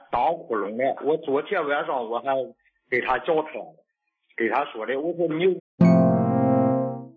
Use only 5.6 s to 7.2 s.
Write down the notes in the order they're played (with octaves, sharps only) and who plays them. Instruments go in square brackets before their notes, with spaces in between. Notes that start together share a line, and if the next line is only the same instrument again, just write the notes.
[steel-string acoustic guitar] A2 [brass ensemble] C3 A#3 C4 [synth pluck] F3 C#7